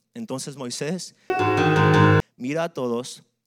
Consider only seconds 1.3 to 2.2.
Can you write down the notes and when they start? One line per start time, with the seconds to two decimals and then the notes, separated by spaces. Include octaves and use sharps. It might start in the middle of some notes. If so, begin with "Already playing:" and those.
Already playing: F#4
1.39 G#2
1.57 D#3
1.76 G#2
1.94 G#2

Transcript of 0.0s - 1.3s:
Entonces Moisés